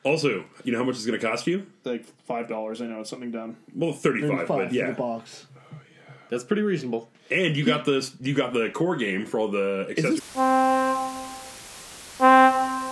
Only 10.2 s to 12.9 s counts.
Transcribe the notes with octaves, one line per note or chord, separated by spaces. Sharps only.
C4
C4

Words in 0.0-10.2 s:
Also, you know how much it's going to cost you? Like five dollars. I know it's something dumb. Well, thirty-five, Thirty-five but for the yeah. box. That's pretty reasonable. And you got the you got the core game for all the accessories.